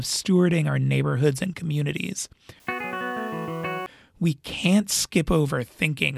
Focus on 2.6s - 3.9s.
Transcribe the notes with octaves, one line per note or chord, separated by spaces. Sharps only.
B3 F#4
F#3 G#4
F#4
B3
A3
E3
E3
F#3 F#4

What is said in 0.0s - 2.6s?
stewarding our neighborhoods and communities,